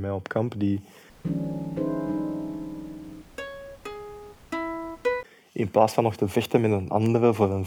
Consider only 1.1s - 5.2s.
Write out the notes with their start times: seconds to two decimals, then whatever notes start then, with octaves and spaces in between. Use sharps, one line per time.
1.25 D#3 F3 G#3 C#4 D4
1.76 C#4 D#4 E4 G#4 B4 C5
2.06 G3 D4 D#4
3.38 C#5
3.85 G#4
4.52 E4
5.05 B4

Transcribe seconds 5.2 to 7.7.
in plaats van nog te vechten met een andere voor een